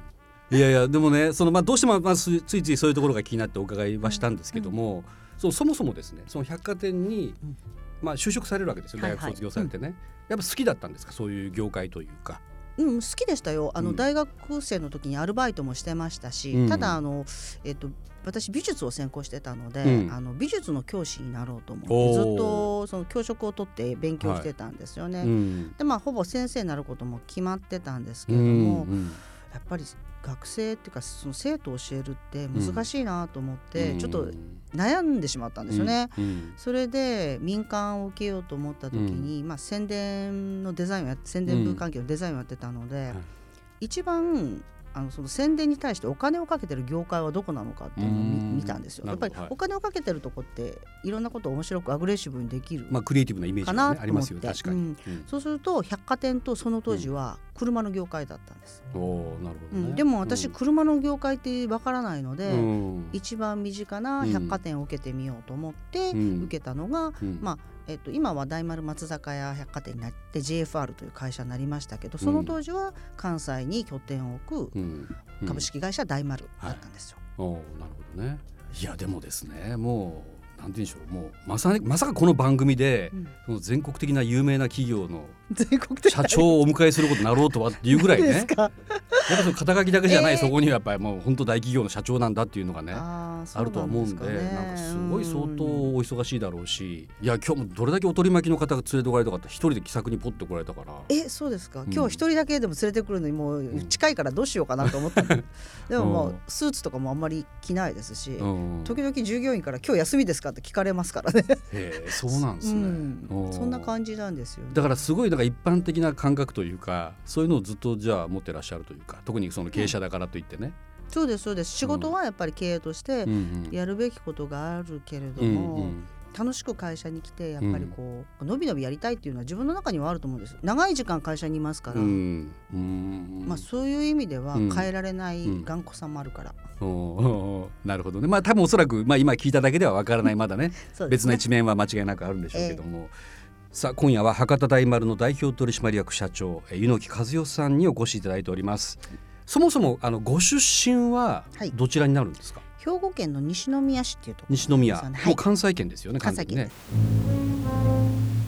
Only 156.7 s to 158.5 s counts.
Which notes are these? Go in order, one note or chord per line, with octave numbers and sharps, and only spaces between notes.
A1 G#2
C#4
A#1 A2 C4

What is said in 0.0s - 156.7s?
うん、いやいやでもねその、まあ、どうしても、まあ、ついついそういうところが気になってお伺いはしたんですけども、うん、そそもそもですねその百貨店に、まあ、就職されるわけですよ大学卒業されてね、はいはい、やっぱ好きだったんですか？そういう業界というか。うん、好きでしたよ。あの、うん、大学生の時にアルバイトもしてましたし、うん、ただあの、えっと、私美術を専攻してたので、うん、あの美術の教師になろうと思ってずっとその教職を取って勉強してたんですよね。はい、でまあほぼ先生になることも決まってたんですけれども、やっぱり学生っていうかその生徒を教えるって難しいなと思って、ちょっと悩んでしまったんですよね。それで民間を受けようと思った時に、まあ、宣伝のデザインをやって宣伝部関係のデザインをやってたので、一番あのその宣伝に対してお金をかけてる業界はどこなのかっていうのを見たんですよ。やっぱりお金をかけてるとこっていろんなことを面白くアグレッシブにできる。まあクリエイティブなイメージが、ね、ありますよ確かに、うん。うん、そうすると百貨店とその当時は車の業界だったんです。うん、おなるほど、ね、でも私、車の業界ってわからないので、一番身近な百貨店を受けてみようと思って受けたのが、まあ えっと、今は大丸松坂屋百貨店になって JFR という会社になりましたけどその当時は関西に拠点を置く 株式会社大丸だったんですよ。うんうんはい、おなるほどね。いやでもですねもうなんて言うんでしょうもうまさにまさかこの番組で、うん、その全国的な有名な企業の社長をお迎えすることになろうとはっていうぐらいねやっぱその肩書きだけじゃない、えー、そこにはやっぱりもう本当大企業の社長なんだっていうのがねあるとは思うんで、ね、なんかすごい相当お忙しいだろうしいや今日もどれだけお取り巻きの方が連れてこられたかって一人で気さくにポッて来られたから。えそうですか、今日一人だけでも連れてくるのにもう近いからどうしようかなと思った、うん、でももうスーツとかもあんまり着ないですし、時々従業員から「今日休みですか?」って聞かれますからね。へえそうなんですね、うん、そんな感じなんですよ、ね、だからすごいなんか一般的な感覚というかそういうのをずっとじゃあ持ってらっしゃるというか特にその経営者だからといってね、うん。そうですそうです。仕事はやっぱり経営としてやるべきことがあるけれども、うんうん、楽しく会社に来てやっぱりこう、うん、のびのびやりたいっていうのは自分の中にはあると思うんです。長い時間会社にいますから、うん。うん、まあ、そういう意味では変えられない頑固さもあるから。なるほどね。まあ多分おそらく、まあ、今聞いただけではわからないまだね。ね、別の一面は間違いなくあるんでしょうけども。えーさあ今夜は博多大丸の代表取締役社長柚木和代さんにお越しいただいております。そもそもあのご出身はどちらになるんですか、はい、兵庫県の西宮市っていうところ、ね、西宮、はい、もう関西圏ですよね関西圏ね。